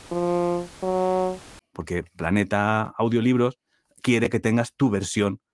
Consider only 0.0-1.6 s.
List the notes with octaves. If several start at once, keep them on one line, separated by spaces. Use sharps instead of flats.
F3
F#3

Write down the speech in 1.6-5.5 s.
porque Planeta Audiolibros quiere que tengas tu versión